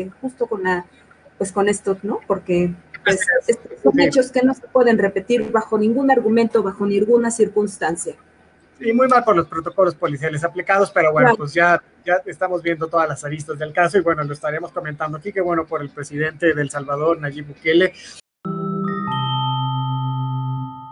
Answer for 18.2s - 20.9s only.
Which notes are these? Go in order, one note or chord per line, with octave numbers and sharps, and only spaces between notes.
E3 G3 E6
D#6 A#6
C3 A5 G7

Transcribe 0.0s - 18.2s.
justo con la, pues con esto, ¿no? Porque pues, son hechos que no se pueden repetir bajo ningún argumento, bajo ninguna circunstancia. Y muy mal por los protocolos policiales aplicados, pero bueno, claro. pues ya, ya estamos viendo todas las aristas del caso y bueno, lo estaremos comentando aquí, que bueno, por el presidente del Salvador, Nayib Bukele,